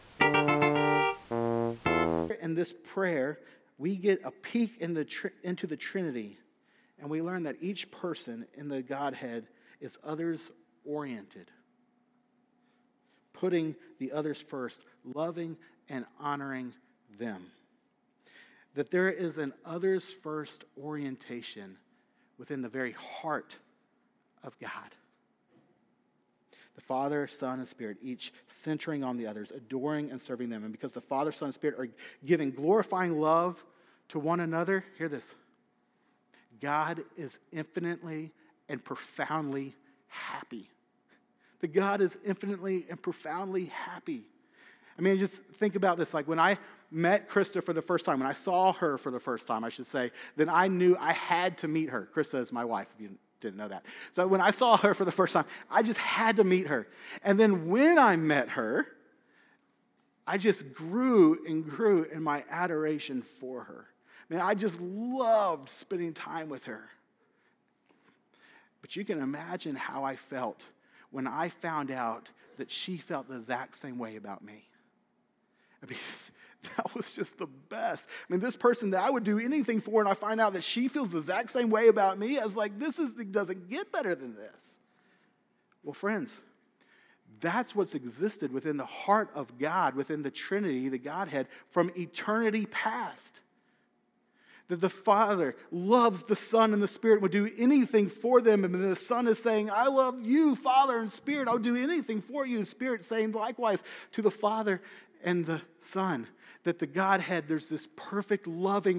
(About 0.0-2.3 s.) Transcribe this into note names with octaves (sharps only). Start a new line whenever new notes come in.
D3 G4 A#4
G4 A#4
F4 A4
F4 A4
G4 A#4
A#2
E2 F4 A4